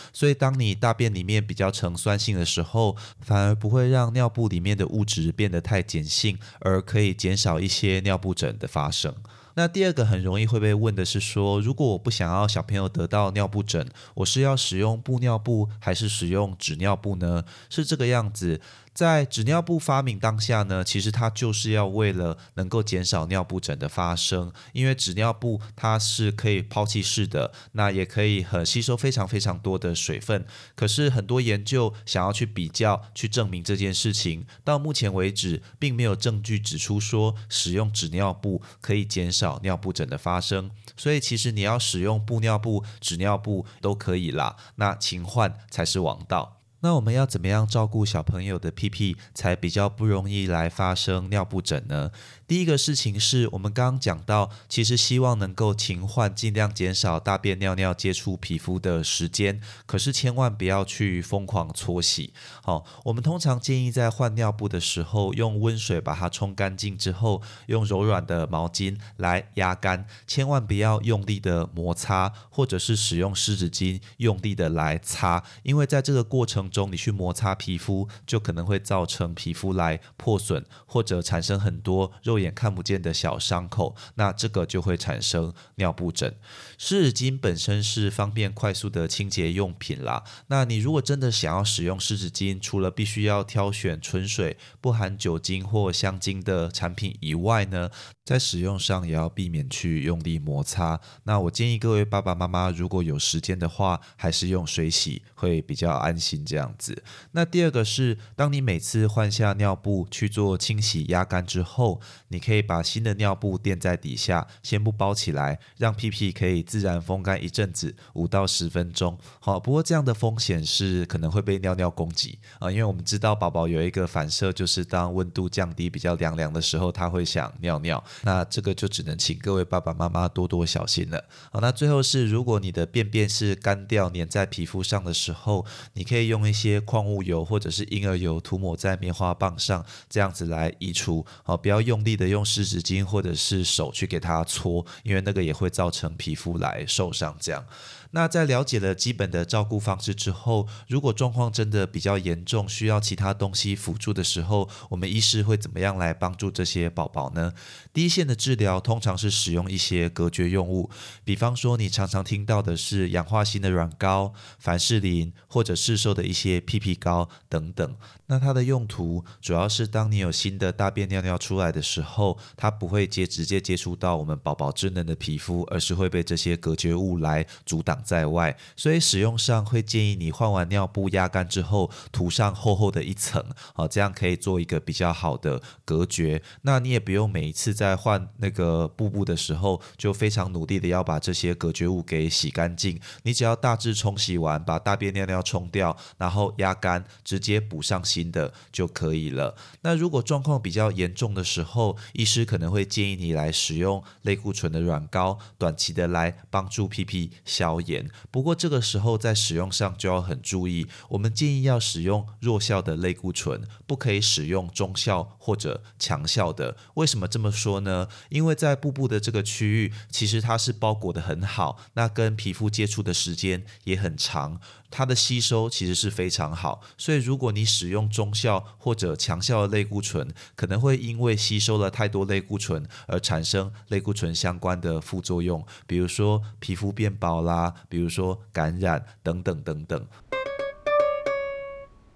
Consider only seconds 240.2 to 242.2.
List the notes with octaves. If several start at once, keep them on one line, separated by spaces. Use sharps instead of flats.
C5
C#5
C#5
D5
C#5
C#5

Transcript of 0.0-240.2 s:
所以，当你大便里面比较呈酸性的时候，反而不会让尿布里面的物质变得太碱性，而可以减少一些尿布疹的发生。那第二个很容易会被问的是说，如果我不想要小朋友得到尿布疹，我是要使用布尿布还是使用纸尿布呢？是这个样子。在纸尿布发明当下呢，其实它就是要为了能够减少尿布疹的发生，因为纸尿布它是可以抛弃式的，那也可以很吸收非常非常多的水分。可是很多研究想要去比较、去证明这件事情，到目前为止并没有证据指出说使用纸尿布可以减少尿布疹的发生。所以其实你要使用布尿布、纸尿布都可以啦，那勤换才是王道。那我们要怎么样照顾小朋友的屁屁，才比较不容易来发生尿布疹呢？第一个事情是我们刚刚讲到，其实希望能够勤换，尽量减少大便尿尿接触皮肤的时间。可是千万不要去疯狂搓洗。好，我们通常建议在换尿布的时候，用温水把它冲干净之后，用柔软的毛巾来压干，千万不要用力的摩擦，或者是使用湿纸巾用力的来擦，因为在这个过程中，你去摩擦皮肤，就可能会造成皮肤来破损，或者产生很多肉。肉眼看不见的小伤口，那这个就会产生尿布疹。湿纸巾本身是方便快速的清洁用品啦。那你如果真的想要使用湿纸巾，除了必须要挑选纯水、不含酒精或香精的产品以外呢，在使用上也要避免去用力摩擦。那我建议各位爸爸妈妈，如果有时间的话，还是用水洗会比较安心这样子。那第二个是，当你每次换下尿布去做清洗压干之后。你可以把新的尿布垫在底下，先不包起来，让屁屁可以自然风干一阵子，五到十分钟。好，不过这样的风险是可能会被尿尿攻击啊，因为我们知道宝宝有一个反射，就是当温度降低比较凉凉的时候，他会想尿尿。那这个就只能请各位爸爸妈妈多多小心了。好，那最后是，如果你的便便是干掉粘在皮肤上的时候，你可以用一些矿物油或者是婴儿油涂抹在棉花棒上，这样子来移除。好，不要用力。的用湿纸巾或者是手去给它搓，因为那个也会造成皮肤来受伤。这样，那在了解了基本的照顾方式之后，如果状况真的比较严重，需要其他东西辅助的时候，我们医师会怎么样来帮助这些宝宝呢？第一线的治疗通常是使用一些隔绝用物，比方说你常常听到的是氧化锌的软膏、凡士林或者市售的一些屁屁膏等等。那它的用途主要是当你有新的大便尿尿出来的时候，它不会接直接接触到我们宝宝稚嫩的皮肤，而是会被这些隔绝物来阻挡在外。所以使用上会建议你换完尿布压干之后，涂上厚厚的一层，好，这样可以做一个比较好的隔绝。那你也不用每一次在换那个布布的时候，就非常努力的要把这些隔绝物给洗干净。你只要大致冲洗完，把大便尿尿冲掉，然后压干，直接补上新的就可以了。那如果状况比较严重的时候，医师可能会建议你来使用类固醇的软膏，短期的来帮助屁屁消炎。不过这个时候在使用上就要很注意，我们建议要使用弱效的类固醇，不可以使用中效或者强效的。为什么这么说呢？呢因为在布布的这个区域，其实它是包裹的很好，那跟皮肤接触的时间也很长，它的吸收其实是非常好。所以如果你使用中效或者强效的类固醇，可能会因为吸收了太多类固醇而产生类固醇相关的副作用，比如说皮肤变薄啦，比如说感染等等等等。